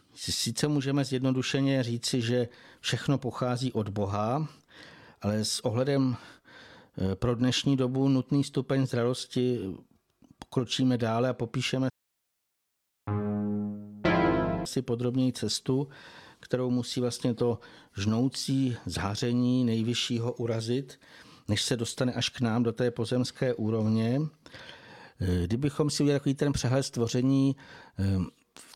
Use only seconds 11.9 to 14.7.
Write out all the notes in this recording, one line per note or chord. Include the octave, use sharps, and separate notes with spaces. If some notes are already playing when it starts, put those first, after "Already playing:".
G#2
G#1 F2 D#3 F3 E4 F4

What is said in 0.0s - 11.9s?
Sice můžeme zjednodušeně říci, že všechno pochází od Boha, ale s ohledem eh, pro dnešní dobu nutný stupeň zralosti pokročíme dále a popíšeme